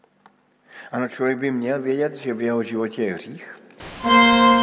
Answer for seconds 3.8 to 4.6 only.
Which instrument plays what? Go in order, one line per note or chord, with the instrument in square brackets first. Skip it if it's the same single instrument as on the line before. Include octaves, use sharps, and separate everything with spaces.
[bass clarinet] A#3 [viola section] C5 C6